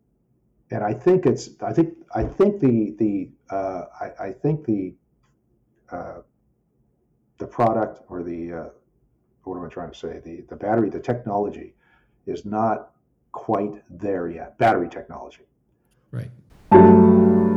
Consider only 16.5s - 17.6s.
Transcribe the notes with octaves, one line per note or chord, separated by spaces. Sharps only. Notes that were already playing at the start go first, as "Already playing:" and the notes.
G2 F#3 A3 A5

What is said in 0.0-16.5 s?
and I think it's, I think, I think the, the, uh, I, I, think the, uh, the product or the, uh, what am I trying to say? The, the battery, the technology is not quite there yet. Battery technology, right?